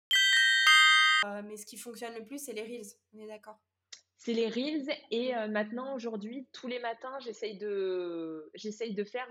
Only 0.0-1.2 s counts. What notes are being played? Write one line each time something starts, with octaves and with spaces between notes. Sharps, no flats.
G6 B6 G7
G6 A#6
D#6 G6 C7 G7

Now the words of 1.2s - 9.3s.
Euh, mais ce qui fonctionne le plus, c'est les Reels. On est d'accord? C'est les Reels et euh, maintenant aujourd'hui tous les matins j'essaye de j'essaye de faire